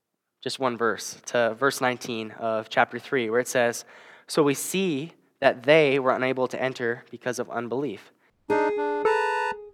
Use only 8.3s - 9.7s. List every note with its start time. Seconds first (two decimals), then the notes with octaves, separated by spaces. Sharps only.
8.50 D4 D#4 G#4
8.77 D4
9.05 A4 B4 A5 A#5